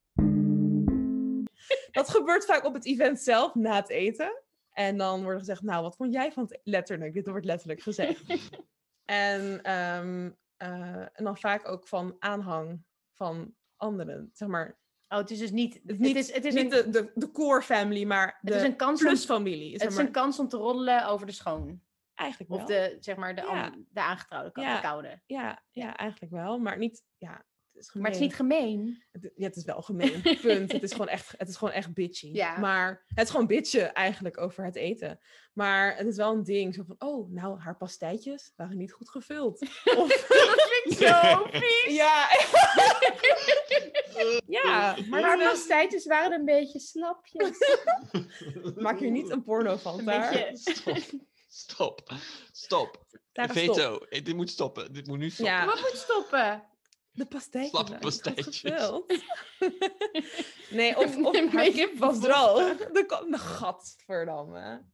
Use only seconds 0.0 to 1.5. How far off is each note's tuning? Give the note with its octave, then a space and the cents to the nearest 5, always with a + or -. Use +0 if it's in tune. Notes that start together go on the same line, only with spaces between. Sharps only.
D3 +0 G#3 -30 D4 +45
A3 -35 C4 +0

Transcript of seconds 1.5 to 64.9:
dat gebeurt vaak op het event zelf, na het eten. En dan wordt er gezegd, nou, wat vond jij van het... Letterlijk, dit wordt letterlijk gezegd. en, ehm, eh, en dan vaak ook van aanhang van anderen. Zeg maar, Oh, het is dus niet... het niet, het is, het is niet een, de, de, de core family, maar het de is een kans om, plus familie. het Zeg is een kans om te roddelen over de schoon. Eigenlijk Of wel. de, zeg maar, de, Ja. de aangetrouwde de koude. Ja, ja, eigenlijk wel. Maar niet... Ja, Maar het is niet gemeen. Het, ja, het is wel gemeen. Punt. het, is gewoon echt, het is gewoon echt bitchy. Ja. Maar het is gewoon bitchen eigenlijk over het eten. Maar het is wel een ding. Zo van, oh, nou, haar pastijtjes waren niet goed gevuld. Of, Zo vies. ja. ja, Maar haar pastijtjes waren een beetje slapjes. maak hier niet een porno van, Een daar. beetje... Stop. Stop. Stop. Veto. Eh, Dit moet stoppen. Dit moet nu stoppen. Ja. Wat moet stoppen? De pastijtjes Slappe pastijtjes. nee, of, of haar kip was droog. De, de gadverdamme.